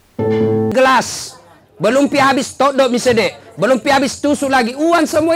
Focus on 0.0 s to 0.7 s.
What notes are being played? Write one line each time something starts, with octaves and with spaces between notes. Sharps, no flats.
A2 A4
A2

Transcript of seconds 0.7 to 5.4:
gelas. Belum pi habis todok misalnya, belum pi habis tusuk lagi, uang semua